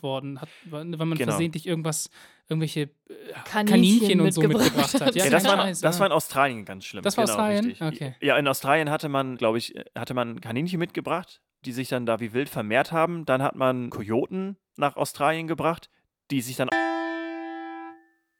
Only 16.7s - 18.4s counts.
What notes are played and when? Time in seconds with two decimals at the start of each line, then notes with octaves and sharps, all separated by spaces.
16.72 E4 G5 A6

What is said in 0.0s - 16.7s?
worden, hat, weil man Genau. versehentlich irgendwas, irgendwelche äh, Kaninchen Kaninchen und so mitgebracht hat. hat. ja, kein das, war, Scheiß, das ja. war in Australien ganz schlimm. Das war genau, Australien? Richtig. Okay. Ja, in Australien hatte man, glaube ich, hatte man Kaninchen mitgebracht, die sich dann da wie wild vermehrt haben. Dann hat man Kojoten nach Australien gebracht, die sich dann